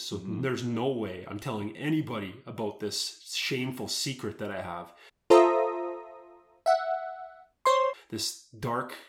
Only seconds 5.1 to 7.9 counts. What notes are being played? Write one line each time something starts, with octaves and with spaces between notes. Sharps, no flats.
F4 A4 C5 E5 A#5 D#6
E5 F#5
C5 C#5 C6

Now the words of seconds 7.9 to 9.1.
this dark